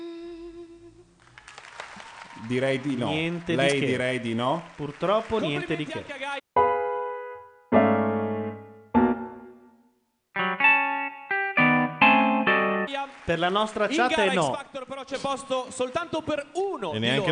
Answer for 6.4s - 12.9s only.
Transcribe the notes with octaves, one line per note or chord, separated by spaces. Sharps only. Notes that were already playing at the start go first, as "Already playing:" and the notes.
G#4 B4 F5 B5
G#2 A3 C#4 D5 E5 F5
B1 B2 A#3 A5
F#3 G3
C#4 A5
G4
D#3 B3 D5
A3 C4 C#4 G#5 A5 C6
G3 F#4 A4 D5 D#5